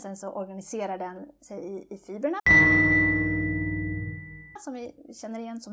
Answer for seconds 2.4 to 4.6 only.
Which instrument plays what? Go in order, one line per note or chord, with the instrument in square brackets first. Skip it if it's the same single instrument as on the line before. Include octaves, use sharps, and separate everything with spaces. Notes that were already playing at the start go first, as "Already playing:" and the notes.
[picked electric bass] A#1 G2 D#3 [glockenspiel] B6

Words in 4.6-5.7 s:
som vi känner igen, som